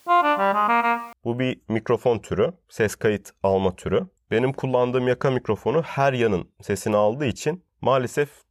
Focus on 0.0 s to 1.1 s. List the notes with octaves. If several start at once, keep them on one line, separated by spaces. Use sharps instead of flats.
F4
D4
G3
G#3
A#3
A#3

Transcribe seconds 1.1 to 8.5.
Bu bir mikrofon türü, ses kayıt alma türü. Benim kullandığım yaka mikrofonu her yanın sesini aldığı için maalesef